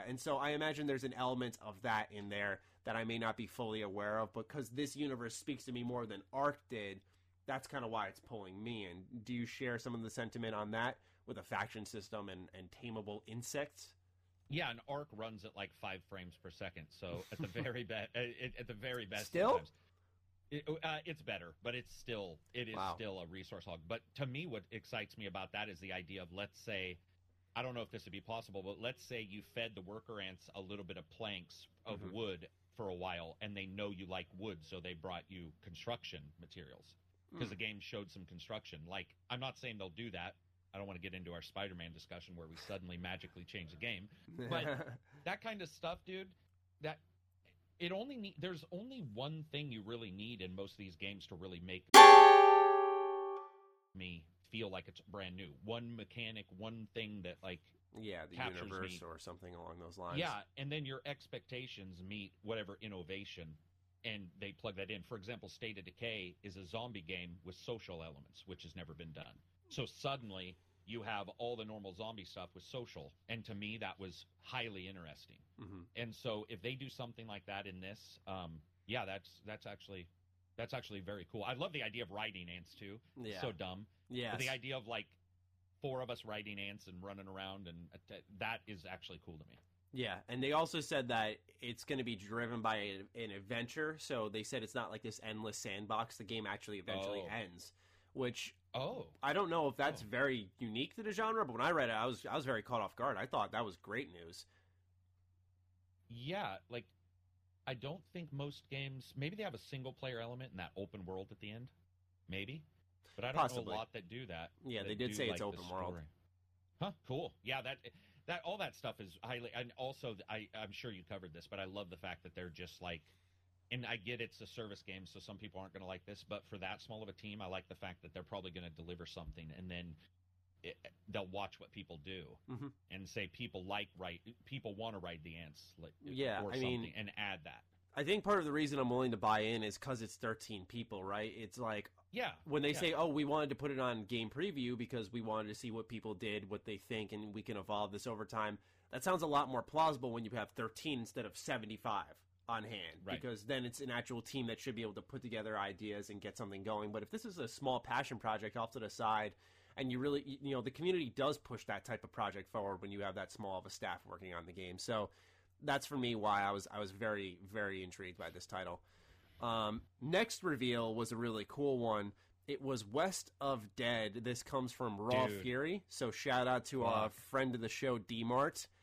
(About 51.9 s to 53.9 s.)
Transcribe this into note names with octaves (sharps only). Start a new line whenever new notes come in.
G4 G#4 C#5 A5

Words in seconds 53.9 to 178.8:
me feel like it's brand new. One mechanic, one thing that like Yeah, the Captures universe me. or something along those lines. yeah, and then your expectations meet whatever innovation, and they plug that in. For example, State of Decay is a zombie game with social elements, which has never been done. So suddenly you have all the normal zombie stuff with social, and to me that was highly interesting. hmm And so if they do something like that in this, um, yeah, that's that's actually that's actually very cool. I love the idea of riding ants too. It's Yeah. so dumb. Yeah. The idea of like four of us riding ants and running around and that is actually cool to me. Yeah, and they also said that it's going to be driven by an, an adventure. So they said it's not like this endless sandbox. The game actually eventually Oh. ends, which Oh, I don't know if that's Oh. very unique to the genre. But when I read it, I was I was very caught off guard. I thought that was great news. yeah, like I don't think most games maybe they have a single player element in that open world at the end. Maybe. But I don't Possibly. know a lot that do that. Yeah, that they did do, say it's like, open world. story. Huh, cool. Yeah, that that all that stuff is highly and also I I'm sure you covered this, but I love the fact that they're just like and I get it's a service game, so some people aren't going to like this, but for that small of a team, I like the fact that they're probably going to deliver something and then it, they'll watch what people do Mhm. and say people like right people want to ride the ants like Yeah, or I mean- and add that. I think part of the reason I'm willing to buy in is because it's 13 people, right? It's like Yeah. when they yeah. say, "Oh, we wanted to put it on game preview because we wanted to see what people did, what they think, and we can evolve this over time." That sounds a lot more plausible when you have 13 instead of 75 on hand, Right. because then it's an actual team that should be able to put together ideas and get something going. But if this is a small passion project off to the side, and you really, you know, the community does push that type of project forward when you have that small of a staff working on the game. So that's for me why I was I was very very intrigued by this title. Um, next reveal was a really cool one. It was West of Dead. This comes from Raw Dude. Fury. So shout out to a friend of the show, Dmart.